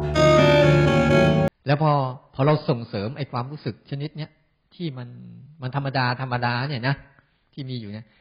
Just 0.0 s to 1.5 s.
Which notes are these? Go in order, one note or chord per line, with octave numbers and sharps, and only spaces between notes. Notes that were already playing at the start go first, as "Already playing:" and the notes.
Already playing: D2
D3 F3 D#4
D2 D4
D3 F3 C#4
D#2 C#4
D#3 F#3 A3 C#4